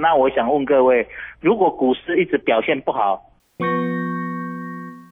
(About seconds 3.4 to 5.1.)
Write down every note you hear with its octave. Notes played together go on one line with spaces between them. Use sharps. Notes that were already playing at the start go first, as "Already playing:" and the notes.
F3 B3 C#6 G6 A#6